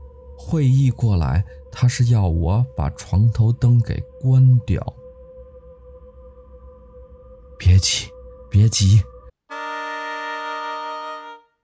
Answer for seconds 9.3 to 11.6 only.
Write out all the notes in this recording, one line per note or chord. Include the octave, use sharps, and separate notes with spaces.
D4 A#4 D#5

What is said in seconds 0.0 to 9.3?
会意过来，他是要我把床头灯给关掉。别急，别急。